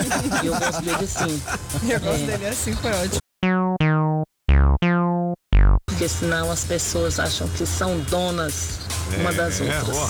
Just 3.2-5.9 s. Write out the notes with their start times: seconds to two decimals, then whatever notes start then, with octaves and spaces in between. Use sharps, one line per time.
3.43 F#3
3.80 D#3
4.48 C#2
4.82 F3
5.53 G1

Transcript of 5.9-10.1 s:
Porque senão as pessoas acham que são donas uma das É, outras.